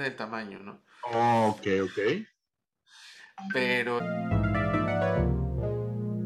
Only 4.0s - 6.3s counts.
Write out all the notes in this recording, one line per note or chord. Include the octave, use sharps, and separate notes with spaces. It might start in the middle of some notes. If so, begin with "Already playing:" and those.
Already playing: A#2 F3 A3 C4 D#5 F5
A#1 G#2 E3 E5
F5
D5 E5
G#2 F3 A#3 D#4 D5 E5
E5 F#5
B4 C#5
C#2 C3 F3 A#3
A#2 F3 G#3